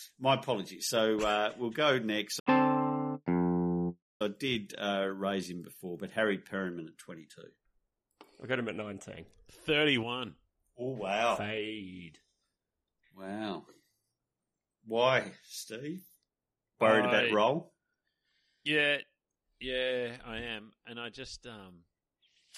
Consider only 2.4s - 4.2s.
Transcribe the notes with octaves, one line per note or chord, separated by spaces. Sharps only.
D3 C4 C5 A5
F2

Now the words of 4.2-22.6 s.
I did, uh, raise him before, but Harry Perryman at 22. I got him at 19. Thirty-one. Oh, wow. Fade. Wow. Why, Steve? Worried I- about role? Yeah, yeah, I am, and I just, um,